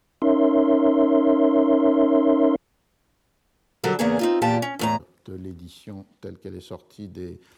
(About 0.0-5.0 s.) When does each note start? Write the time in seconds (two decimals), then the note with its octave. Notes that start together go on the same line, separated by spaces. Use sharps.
0.22 C#4 D#4 A#4 C#5 E5 C6
3.84 D3 F#3 G3 C4 A4 A#4
3.99 E2 C#3 A#3 B3 D4 G#4
4.19 C4 D#4 F4
4.42 E2 A#2 F4 G4 A5
4.62 C#4
4.79 E2 A2 A#5